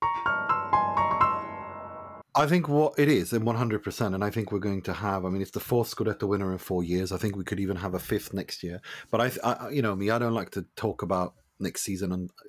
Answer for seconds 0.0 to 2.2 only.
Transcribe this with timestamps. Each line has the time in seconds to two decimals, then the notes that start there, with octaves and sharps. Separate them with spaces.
0.02 A#5 C#6
0.26 C#6 F6
0.49 C6 E6
0.73 G#5 C6
0.97 A#5 C#6
1.11 C#6
1.21 C6 E6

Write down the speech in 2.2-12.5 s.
I think what it is, and 100%, and I think we're going to have, I mean, it's the fourth Scudetto winner in four years. I think we could even have a fifth next year. But I, I you know, me, I don't like to talk about next season un,